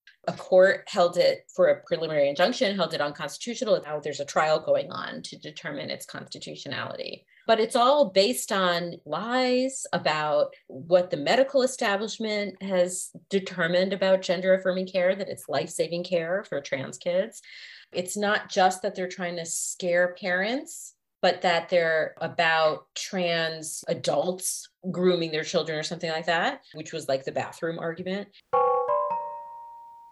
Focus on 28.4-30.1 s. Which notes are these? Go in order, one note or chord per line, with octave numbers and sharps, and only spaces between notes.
B4 C5 G5 G#5 C#6
D5 B5 C6
A#5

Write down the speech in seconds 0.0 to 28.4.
a court held it for a preliminary injunction, held it unconstitutional. Now there's a trial going on to determine its constitutionality. But it's all based on lies about what the medical establishment has determined about gender affirming care, that it's life saving care for trans kids. It's not just that they're trying to scare parents but that they're about trans adults grooming their children or something like that, which was like the bathroom argument.